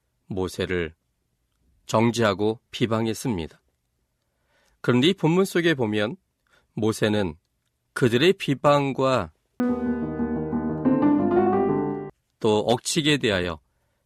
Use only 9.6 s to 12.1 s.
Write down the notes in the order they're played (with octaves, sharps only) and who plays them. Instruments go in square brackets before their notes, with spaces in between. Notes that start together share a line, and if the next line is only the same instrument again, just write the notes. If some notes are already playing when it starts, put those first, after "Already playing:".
Already playing: [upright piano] B3
D#2
D#2
D#3
D#2
D#3
D#2
D#3
D3 C4
G#1 D4
G#1 F4
F4
G#1 F#4
F#4
G#1 G4
D3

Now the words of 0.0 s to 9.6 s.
모세를 정지하고 비방했습니다. 그런데 이 본문 속에 보면 모세는 그들의 비방과